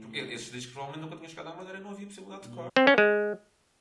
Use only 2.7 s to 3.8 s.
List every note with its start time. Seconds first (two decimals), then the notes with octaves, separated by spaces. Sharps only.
2.76 C4
2.87 C#4
2.98 G#3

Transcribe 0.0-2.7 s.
Porque esses discos provavelmente nunca tinham chegado à Madeira, não havia possibilidade de tocar.